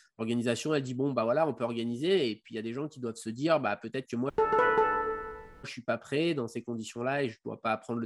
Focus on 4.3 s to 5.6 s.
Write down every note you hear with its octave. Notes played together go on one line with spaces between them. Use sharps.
A4
A4
B4
A4